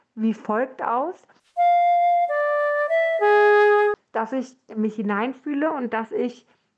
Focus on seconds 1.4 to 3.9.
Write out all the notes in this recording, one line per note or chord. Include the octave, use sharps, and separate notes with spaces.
F5
D5
E5
G#4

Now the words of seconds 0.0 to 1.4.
wie folgt aus,